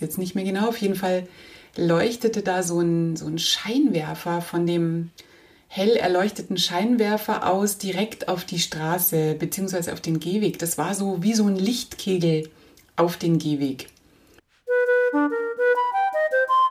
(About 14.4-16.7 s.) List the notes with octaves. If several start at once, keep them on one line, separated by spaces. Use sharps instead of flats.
B4
B4
D4
A#4
B4
B5
G5
D#5
C5
C6